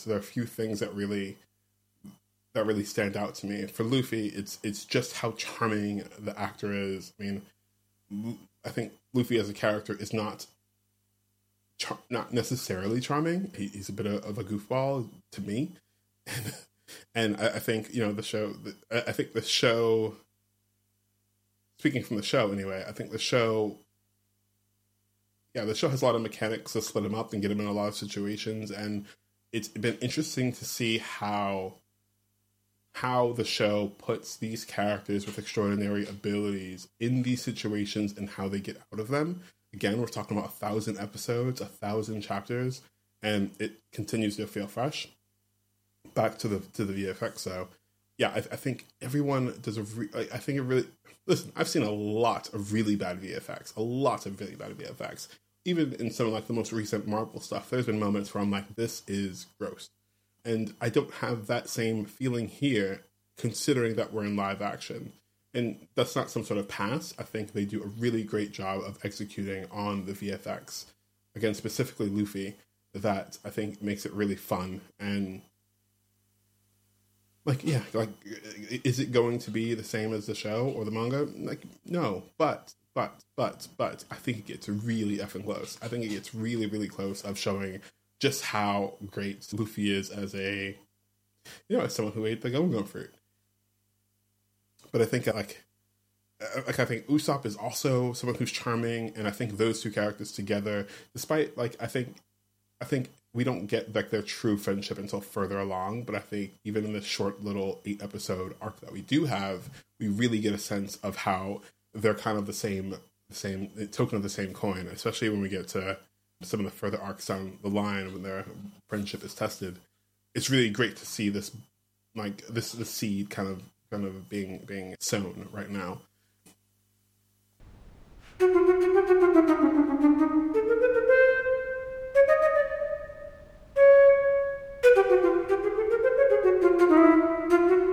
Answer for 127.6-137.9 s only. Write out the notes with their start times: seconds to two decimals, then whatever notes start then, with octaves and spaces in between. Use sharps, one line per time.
128.40 F#4
128.53 F4
128.67 F#4
128.81 F#4
128.94 G4
129.07 F#4
129.20 F4
129.34 E4
129.47 D#4
129.61 C#4
129.75 D4
129.87 C#4
130.00 D4
130.19 D#4
130.54 A4
130.68 A#4
130.81 B4
130.94 A#4
131.08 C5
132.15 C#5
132.28 D#5
132.42 D#5
132.55 D5
133.76 C#5
134.83 B4
134.96 G4
135.09 F#4
135.23 F4
135.49 G4
135.63 G#4
135.76 A4
135.90 A#4
136.03 C5
136.17 C#5
136.30 G#4
136.43 F#4
136.62 F4
136.79 F4
136.89 D#4
136.97 E4
137.50 F4
137.68 F#4